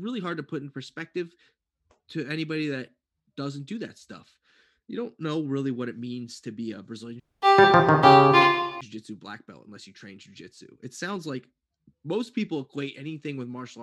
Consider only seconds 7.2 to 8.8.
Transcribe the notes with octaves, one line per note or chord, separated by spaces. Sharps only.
G4
G3
F3
D#3
C#3 G4
F4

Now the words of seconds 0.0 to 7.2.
really hard to put in perspective to anybody that doesn't do that stuff you don't know really what it means to be a Brazilian